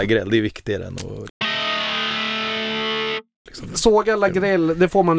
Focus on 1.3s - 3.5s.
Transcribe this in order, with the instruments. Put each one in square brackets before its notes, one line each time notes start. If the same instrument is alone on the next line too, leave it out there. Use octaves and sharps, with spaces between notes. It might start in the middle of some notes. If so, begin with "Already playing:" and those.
[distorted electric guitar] A3 D#5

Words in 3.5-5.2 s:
liksom... Såga Lagrell, det får man